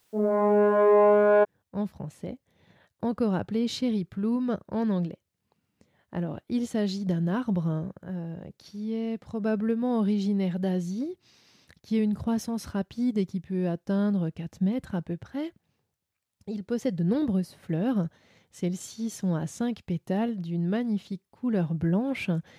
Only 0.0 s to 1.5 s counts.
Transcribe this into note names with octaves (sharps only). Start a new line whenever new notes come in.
G#3